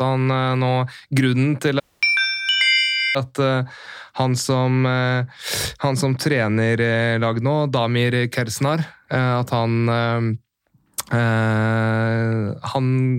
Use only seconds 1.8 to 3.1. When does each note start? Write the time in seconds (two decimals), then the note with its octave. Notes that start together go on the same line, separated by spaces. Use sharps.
2.03 D7
2.17 G6
2.49 F#7
2.61 C7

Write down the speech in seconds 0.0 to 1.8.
han nå Grunnen til